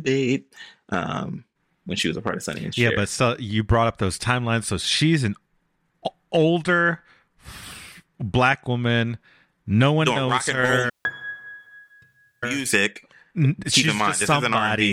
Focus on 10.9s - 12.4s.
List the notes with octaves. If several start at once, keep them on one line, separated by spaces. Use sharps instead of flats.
G#6